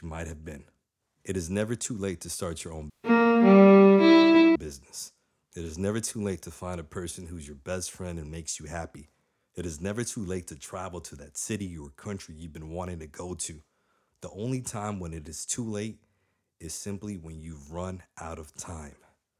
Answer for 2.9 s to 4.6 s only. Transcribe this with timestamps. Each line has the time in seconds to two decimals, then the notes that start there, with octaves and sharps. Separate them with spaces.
3.06 A#3
3.44 G3
4.01 E4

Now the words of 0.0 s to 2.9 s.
you might have been. It is never too late to start your own